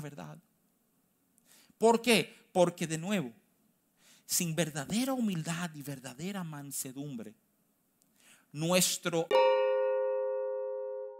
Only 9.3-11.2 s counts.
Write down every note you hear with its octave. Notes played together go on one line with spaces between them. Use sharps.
G#4 C5 A#5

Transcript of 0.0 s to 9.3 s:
verdad. ¿Por qué? Porque de nuevo, sin verdadera humildad y verdadera mansedumbre, nuestro